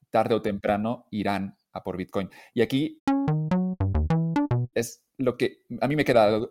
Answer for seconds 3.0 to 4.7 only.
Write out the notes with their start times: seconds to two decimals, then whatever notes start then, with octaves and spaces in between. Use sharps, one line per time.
3.07 C#4
3.28 D#3
3.51 F#3
3.80 G2
3.95 D#2
4.10 E3
4.36 D4
4.51 B2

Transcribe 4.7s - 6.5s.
es lo que a mí me queda